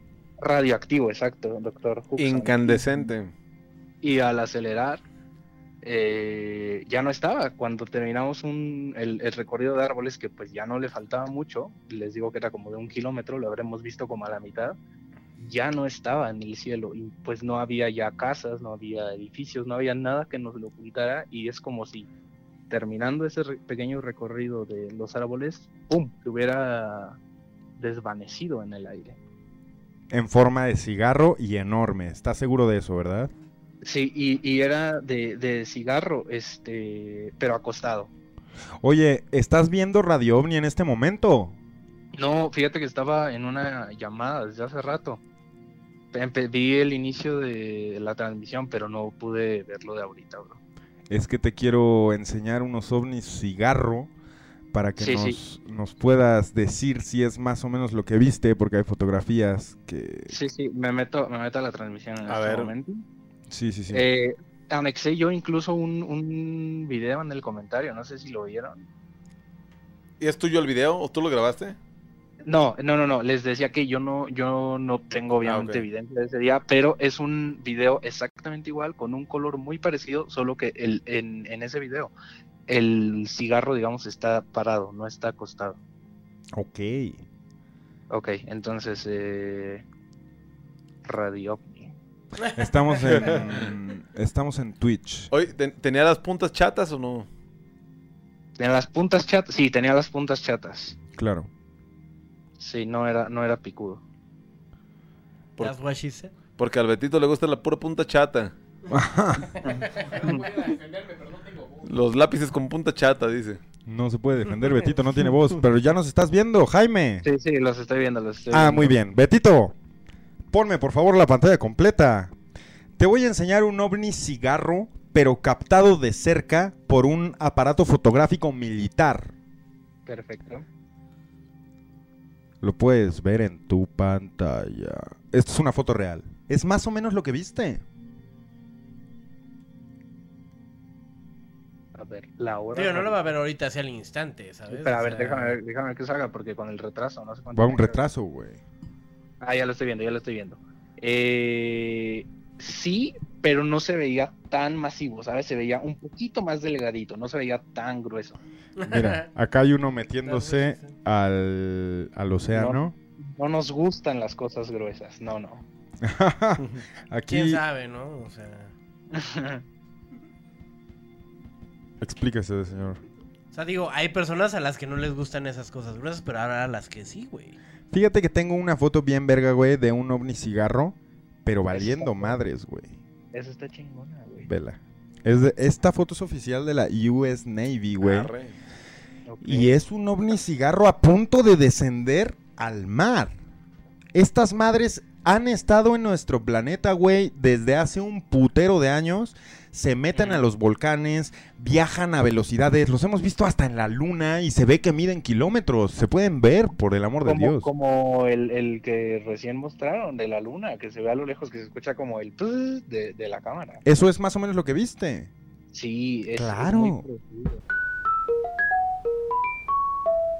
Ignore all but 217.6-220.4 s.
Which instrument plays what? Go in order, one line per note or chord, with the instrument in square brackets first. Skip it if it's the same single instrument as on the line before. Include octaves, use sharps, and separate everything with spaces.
[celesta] F#6
E6
A#4
F5
G#6
F#5
A#4
B5
D7
C#6
E5